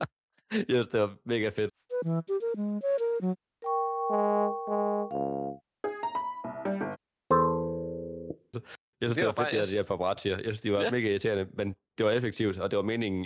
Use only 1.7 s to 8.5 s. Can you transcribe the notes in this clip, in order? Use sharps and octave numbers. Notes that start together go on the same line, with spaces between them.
B4
E3
G4
A#4
G#3
C#5
A#4
F#3
A#4 G5 C#6
G#3
G#3
C#2 F5
G#4
A#5
B5
C2
G3
G1
E2 A4 C5 A5